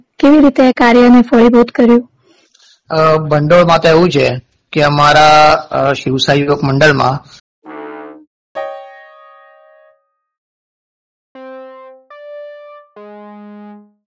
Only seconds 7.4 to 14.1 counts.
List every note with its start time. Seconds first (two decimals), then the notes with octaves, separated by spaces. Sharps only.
7.64 D2 D#4 A4
8.55 C#5 D#5 G5
11.35 C4
12.10 D5
12.96 G#3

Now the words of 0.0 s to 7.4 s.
કેવી રીતે કાર્યને ફળીભૂત કર્યું? ભંડોળમાં તો એવું છે કે અમારા અ, શિવસાઈ યુવક મંડળમાં